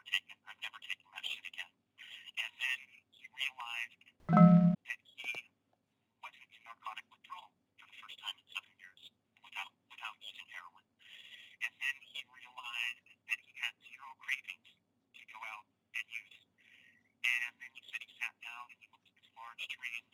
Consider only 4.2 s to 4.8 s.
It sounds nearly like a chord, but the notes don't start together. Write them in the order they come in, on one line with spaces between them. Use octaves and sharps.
E3 G#3 F3